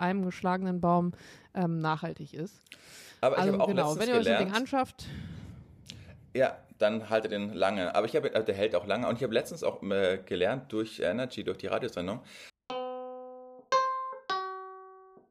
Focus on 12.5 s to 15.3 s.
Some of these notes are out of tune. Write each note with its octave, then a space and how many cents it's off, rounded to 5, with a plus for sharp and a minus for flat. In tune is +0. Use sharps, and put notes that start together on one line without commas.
B3 +45
C5 +0
F#4 +40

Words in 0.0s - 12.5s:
einem geschlagenen Baum ähm, nachhaltig ist. Aber also, ich habe auch genau, wenn ihr euch das Ding anschafft. Ja, dann haltet den lange. Aber ich habe, der hält auch lange. Und ich habe letztens auch äh, gelernt durch Energy, durch die Radiosendung,